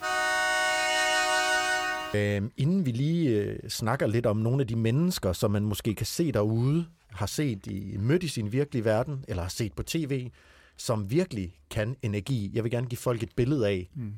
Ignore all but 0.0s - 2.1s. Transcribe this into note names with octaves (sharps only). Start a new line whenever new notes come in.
D#4 F#4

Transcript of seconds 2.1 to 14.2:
øh, inden vi lige øh, snakker lidt om nogle af de mennesker, som man måske kan se derude, har set i, mødt i sin virkelige verden, eller har set på tv, som virkelig kan energi. Jeg vil gerne give folk et billede af, mm.